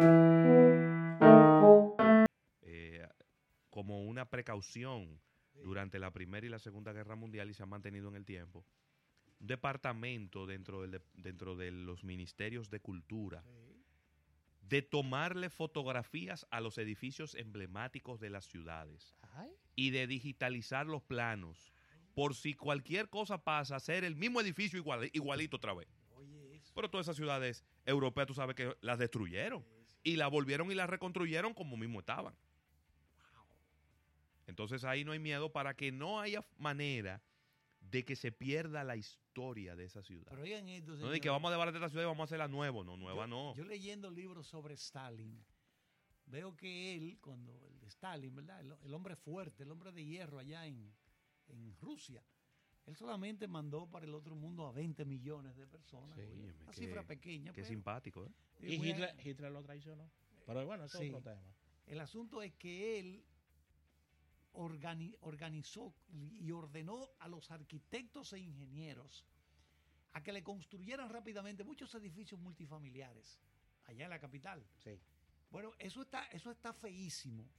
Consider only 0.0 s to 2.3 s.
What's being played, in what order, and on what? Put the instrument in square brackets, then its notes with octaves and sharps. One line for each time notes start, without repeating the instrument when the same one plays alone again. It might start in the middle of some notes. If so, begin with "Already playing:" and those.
Already playing: [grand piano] E3 E4
[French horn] B3
[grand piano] D#3 D#4 [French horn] A3
[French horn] G#3
[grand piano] A3